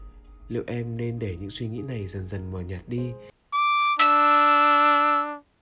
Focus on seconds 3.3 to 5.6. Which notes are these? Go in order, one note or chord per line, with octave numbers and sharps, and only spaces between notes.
D6
D4 E6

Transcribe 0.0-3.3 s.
Liệu em nên để những suy nghĩ này dần dần mờ nhạt đi